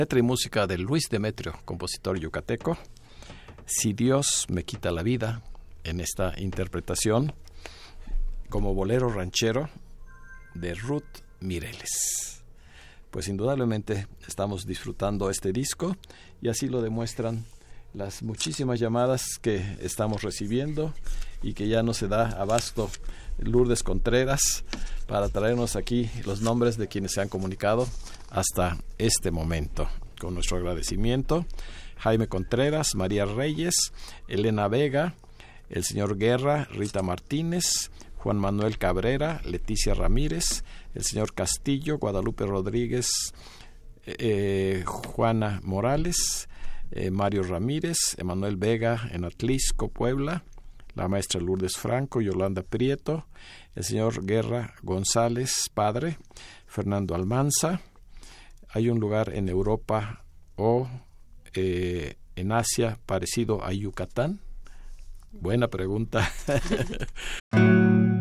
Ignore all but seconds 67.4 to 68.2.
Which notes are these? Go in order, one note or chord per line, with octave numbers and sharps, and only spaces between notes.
A2 F#3